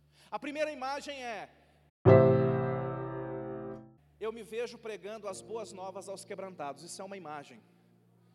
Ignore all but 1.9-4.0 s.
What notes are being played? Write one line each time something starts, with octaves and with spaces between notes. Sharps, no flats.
A1 C3 C5 E5